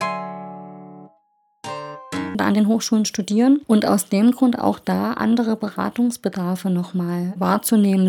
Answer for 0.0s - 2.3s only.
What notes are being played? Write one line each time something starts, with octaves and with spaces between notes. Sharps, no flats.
D3 F#3 E5 G#5 C6
D3 C5 G5 A#5
F#2 D#3 E3 D#4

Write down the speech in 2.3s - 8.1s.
da an den Hochschulen studieren und aus dem Grund auch da andere Beratungsbedarfe nochmal wahrzunehmen